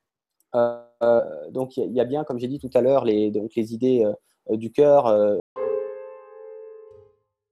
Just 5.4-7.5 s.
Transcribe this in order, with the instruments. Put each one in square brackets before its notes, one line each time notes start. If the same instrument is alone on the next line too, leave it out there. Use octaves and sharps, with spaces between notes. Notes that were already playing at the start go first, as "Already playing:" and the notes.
[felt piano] G#4 A4 C5 C6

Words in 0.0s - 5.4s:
donc il y, a bien, comme j'ai dit tout à l'heure, les, donc les idées du cœur